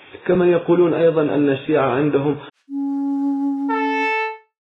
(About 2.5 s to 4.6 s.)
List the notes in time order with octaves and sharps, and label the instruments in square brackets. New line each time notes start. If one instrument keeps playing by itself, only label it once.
[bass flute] C#4
[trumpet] A4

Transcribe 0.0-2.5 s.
كما يقولون أيضا أن الشيعة عندهم